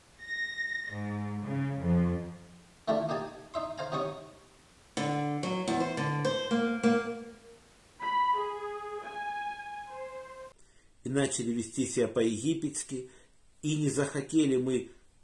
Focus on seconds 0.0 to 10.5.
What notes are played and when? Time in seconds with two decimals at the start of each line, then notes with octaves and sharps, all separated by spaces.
0.22 A#6
0.92 G#2
1.43 C#3
1.78 F2
2.88 D#3 E3 A3 D4 E4 F4
3.09 A#3 D#4 G4 G#5 A5
3.54 D#4 E5 C6
3.78 C5 F5 G#5 A#5
3.92 C3 F#3 C#4 D#4 C#6 D#6
4.97 D3
5.43 F#3
5.68 E2
5.80 C5
5.97 D3
6.25 C5
6.51 A#3
6.83 A#3
8.01 B5
8.38 G#4
9.04 G#5
9.89 C5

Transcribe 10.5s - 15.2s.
и начали вести себя по-египетски, и не захотели мы